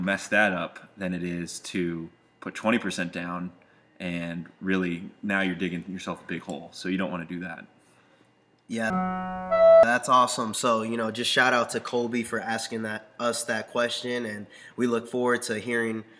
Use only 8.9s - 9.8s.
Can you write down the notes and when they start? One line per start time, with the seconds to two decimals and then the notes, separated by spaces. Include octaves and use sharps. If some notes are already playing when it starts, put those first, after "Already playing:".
Already playing: F#3
9.51 E5